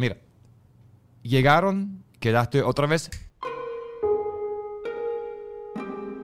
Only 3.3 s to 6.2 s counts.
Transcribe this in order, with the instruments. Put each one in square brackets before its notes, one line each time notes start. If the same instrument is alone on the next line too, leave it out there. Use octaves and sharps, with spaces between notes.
[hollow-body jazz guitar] A#4 B4 C6
[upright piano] G#4
[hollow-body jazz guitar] A#4
G#3 C4 G4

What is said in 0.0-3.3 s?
Mira, llegaron, quedaste otra vez